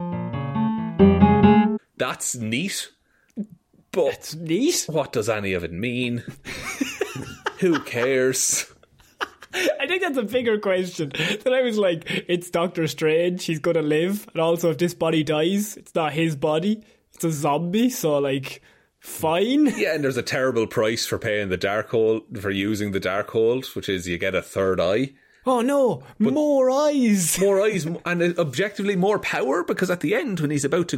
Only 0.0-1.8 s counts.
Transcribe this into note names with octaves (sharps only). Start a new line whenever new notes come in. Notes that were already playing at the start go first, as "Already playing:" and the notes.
Already playing: F3
A#2
C#3
A3
E3
F2 G3 G4
C#3 G#3 G#4
G#3 A3 G#4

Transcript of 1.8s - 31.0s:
That's neat. But It's neat. what does any of it mean? Who cares? I think that's a bigger question. That I was like, it's Doctor Strange. He's gonna live, and also if this body dies, it's not his body. It's a zombie. So like, fine. Yeah, and there's a terrible price for paying the Darkhold for using the Darkhold, which is you get a third eye. Oh no, more eyes. more eyes and uh, objectively more power because at the end when he's about to